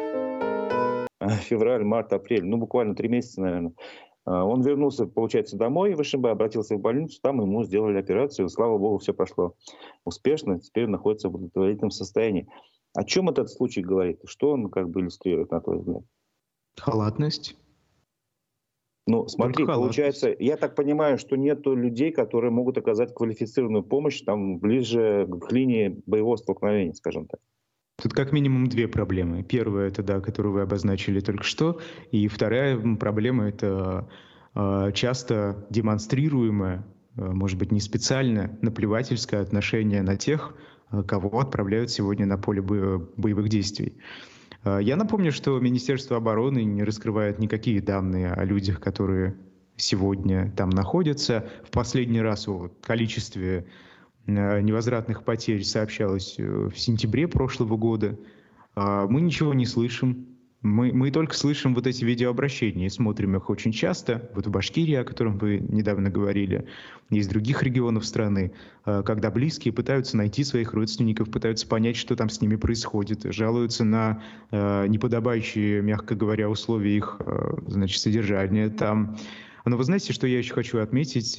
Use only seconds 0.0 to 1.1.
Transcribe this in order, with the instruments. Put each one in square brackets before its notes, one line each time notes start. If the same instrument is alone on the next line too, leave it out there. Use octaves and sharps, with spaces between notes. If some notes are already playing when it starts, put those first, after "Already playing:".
Already playing: [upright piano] D#4 [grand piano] A4
[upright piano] C4
[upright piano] G#3 [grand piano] A#4
[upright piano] B2 [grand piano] B4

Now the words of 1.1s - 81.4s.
февраль, март, апрель, ну, буквально три месяца, наверное. А, он вернулся, получается, домой в ВШБ, обратился в больницу, там ему сделали операцию, слава богу, все прошло успешно, теперь находится в удовлетворительном состоянии. О чем этот случай говорит? Что он как бы иллюстрирует, на твой взгляд? Халатность. Ну, смотри, получается, я так понимаю, что нет людей, которые могут оказать квалифицированную помощь там ближе к линии боевого столкновения, скажем так. Тут как минимум две проблемы. Первая это да, которую вы обозначили только что, и вторая проблема это э, часто демонстрируемое, э, может быть не специально, наплевательское отношение на тех, э, кого отправляют сегодня на поле бо боевых действий. Я напомню, что Министерство обороны не раскрывает никакие данные о людях, которые сегодня там находятся. В последний раз о количестве невозвратных потерь сообщалось э, в сентябре прошлого года. А мы ничего не слышим. Мы, мы только слышим вот эти видеообращения и смотрим их очень часто. Вот в Башкирии, о котором вы недавно говорили, из других регионов страны, э, когда близкие пытаются найти своих родственников, пытаются понять, что там с ними происходит, жалуются на неподобающие, мягко говоря, условия их значит, содержания там. Но вы знаете, что я еще хочу отметить?